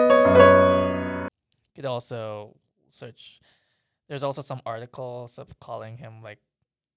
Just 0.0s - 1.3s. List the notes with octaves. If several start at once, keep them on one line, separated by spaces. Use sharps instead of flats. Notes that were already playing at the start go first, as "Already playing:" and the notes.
Already playing: B3 D#5
C#5
F#2
B4
C#5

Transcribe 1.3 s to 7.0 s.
you could also search. There's also some articles of calling him like,